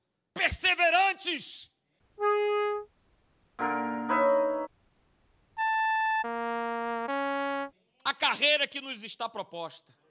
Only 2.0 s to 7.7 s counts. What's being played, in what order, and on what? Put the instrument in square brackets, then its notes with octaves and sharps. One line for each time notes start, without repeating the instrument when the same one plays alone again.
[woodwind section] G#4
[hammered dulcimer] A#2 D3 A#4
D#4 B4 C#5 E5
[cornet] A5
A#3
C#4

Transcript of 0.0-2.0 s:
perseverantes